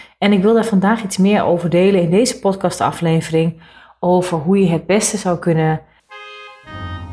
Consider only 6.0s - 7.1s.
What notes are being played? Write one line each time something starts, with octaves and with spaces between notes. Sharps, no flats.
G#4 C5
G1 F2 D#4 D#5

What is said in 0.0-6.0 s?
En ik wil daar vandaag iets meer over delen in deze podcastaflevering over hoe je het beste zou kunnen